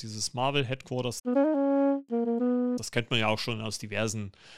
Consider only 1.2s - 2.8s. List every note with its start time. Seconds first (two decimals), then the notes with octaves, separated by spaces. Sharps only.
1.26 B3
1.35 C#4
1.44 D#4
1.54 C#4
2.11 A#3
2.25 A#3
2.40 B3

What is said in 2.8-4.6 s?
Das kennt man ja auch schon aus diversen